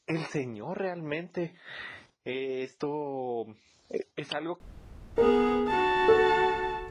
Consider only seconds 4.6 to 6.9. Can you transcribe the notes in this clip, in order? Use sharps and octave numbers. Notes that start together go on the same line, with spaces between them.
B3 G#4 A#4
F#4 A5
A4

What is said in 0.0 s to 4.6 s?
el Señor realmente. Eh, esto es algo